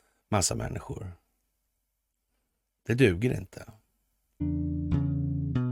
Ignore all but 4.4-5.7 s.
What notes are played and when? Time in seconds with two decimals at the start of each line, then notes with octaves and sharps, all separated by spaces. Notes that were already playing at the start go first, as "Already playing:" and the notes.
Already playing: E2 C#3 D4
4.91 E2 C#3
5.55 B2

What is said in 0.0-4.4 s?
massa människor. Det duger inte.